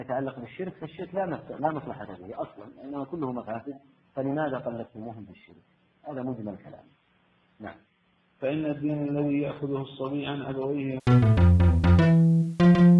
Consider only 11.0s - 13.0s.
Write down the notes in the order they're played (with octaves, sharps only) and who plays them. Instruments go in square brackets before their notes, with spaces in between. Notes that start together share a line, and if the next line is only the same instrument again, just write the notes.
[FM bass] B2
A2
F2
F2
E2
F2
E3
F3
F3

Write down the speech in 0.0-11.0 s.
يتعلق بالشرك فالشرك لا لا مصلحة فيه أصلا إنما كله مفاسد. فلماذا قلدتموهم في الشرك؟ هذا مجمل كلام نعم. فإن الدين الذي يأخذه الصبي عن أبويه